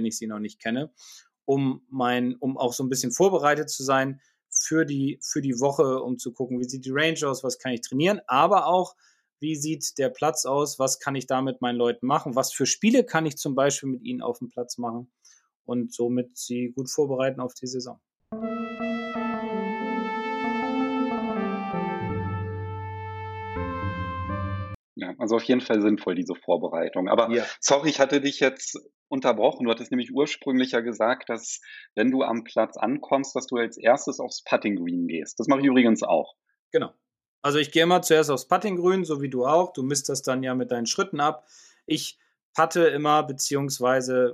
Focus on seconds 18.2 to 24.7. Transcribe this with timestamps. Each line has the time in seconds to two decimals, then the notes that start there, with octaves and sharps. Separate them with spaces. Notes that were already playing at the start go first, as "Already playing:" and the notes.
18.32 A3
18.42 A#3 E5
18.80 A#3 E5
19.15 A#3 A4
19.34 A3
19.53 G3
19.71 A3
19.81 C4
19.89 A#3
20.07 A3
20.26 C4
20.44 A#3
20.62 C4
20.81 C4
20.99 A#3
21.11 A#3
21.18 A3
21.30 A3
21.36 G3 G4
21.73 F3 A4
22.01 A2
22.09 G2 A4
23.56 F2 C5
23.82 G2
23.93 F2
24.29 G2 D5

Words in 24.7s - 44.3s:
Ja, also auf jeden Fall sinnvoll, diese Vorbereitung. Aber ja. sorry, ich hatte dich jetzt unterbrochen. Du hattest nämlich ursprünglich ja gesagt, dass wenn du am Platz ankommst, dass du als erstes aufs Putting Green gehst. Das mache ich übrigens auch. Genau. Also ich gehe immer zuerst aufs Puttinggrün, so wie du auch. Du misst das dann ja mit deinen Schritten ab. Ich patte immer, beziehungsweise